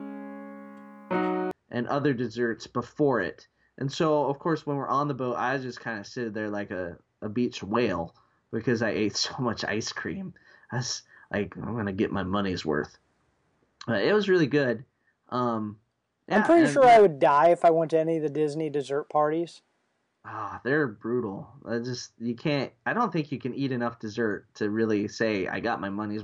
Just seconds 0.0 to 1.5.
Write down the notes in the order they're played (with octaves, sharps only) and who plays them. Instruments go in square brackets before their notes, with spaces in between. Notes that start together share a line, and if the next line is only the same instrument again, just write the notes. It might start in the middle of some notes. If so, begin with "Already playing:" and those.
Already playing: [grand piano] G#3 C#4
F#3 D#4 F#4